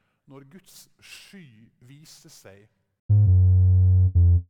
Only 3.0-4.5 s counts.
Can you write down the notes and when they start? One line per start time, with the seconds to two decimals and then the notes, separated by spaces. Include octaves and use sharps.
3.09 G#2
3.27 F#2
4.15 F2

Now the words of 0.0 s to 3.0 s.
når Guds sky viser seg.